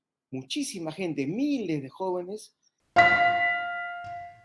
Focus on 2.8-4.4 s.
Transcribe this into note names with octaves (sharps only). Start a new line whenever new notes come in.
F5 B6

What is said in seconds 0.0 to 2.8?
Muchísima gente, miles de jóvenes,